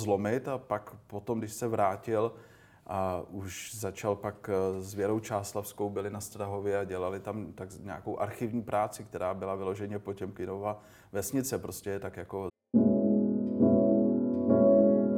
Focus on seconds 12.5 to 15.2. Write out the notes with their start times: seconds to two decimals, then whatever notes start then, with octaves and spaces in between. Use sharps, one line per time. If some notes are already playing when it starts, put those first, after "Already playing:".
12.74 B2 G#3 C#4 E4
13.60 B2 G#3 C#4 E4
14.48 B2 G#3 C#4 E4